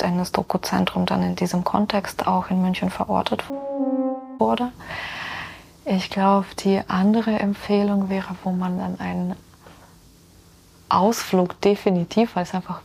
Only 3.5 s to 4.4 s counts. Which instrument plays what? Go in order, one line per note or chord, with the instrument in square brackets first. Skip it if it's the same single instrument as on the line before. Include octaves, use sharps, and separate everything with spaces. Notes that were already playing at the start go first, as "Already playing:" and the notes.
Already playing: [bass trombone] C#4
C4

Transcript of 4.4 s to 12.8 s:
wurde. Ich glaube, die andere Empfehlung wäre, wo man dann einen Ausflug definitiv, weil es einfach